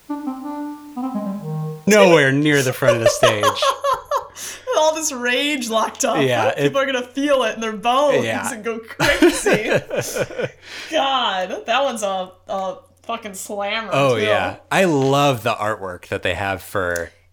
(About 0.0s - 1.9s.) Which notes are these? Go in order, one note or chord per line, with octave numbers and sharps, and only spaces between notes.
D4
C4
D4
B3
C4
G#3
G3
D#3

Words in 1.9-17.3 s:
nowhere near the front of the stage. With all this rage locked up. Yeah, people it- are gonna feel it in their bones Yeah. and go crazy. God, that one's a, a fucking slammer. Oh too. yeah, I love the artwork that they have for